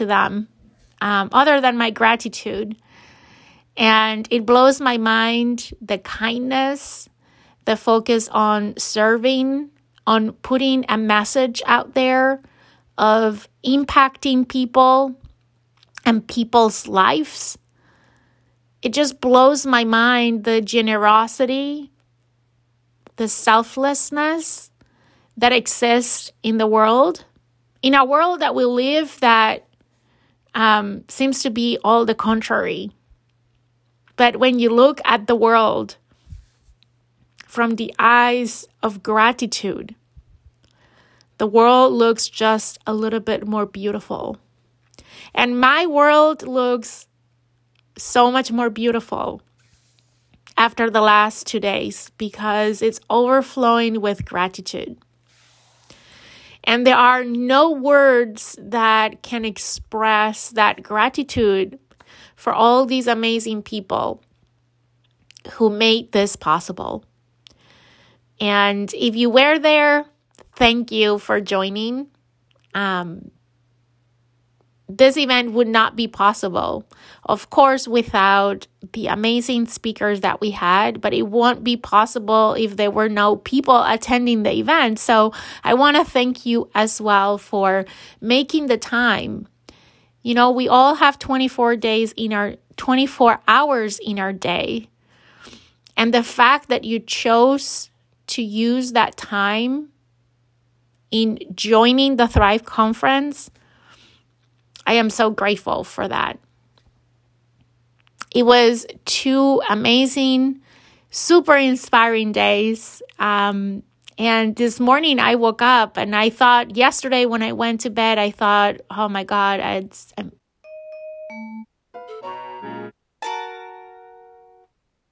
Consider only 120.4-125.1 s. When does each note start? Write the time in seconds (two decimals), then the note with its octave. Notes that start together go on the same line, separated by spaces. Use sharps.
120.64 D#5
120.92 D#5
121.30 A3
121.94 B4 F5
122.08 A4
122.23 B2 C#5 A#5 C#6
122.62 A#2 C#3 F#3 G#3
123.22 F#4 A#4 A5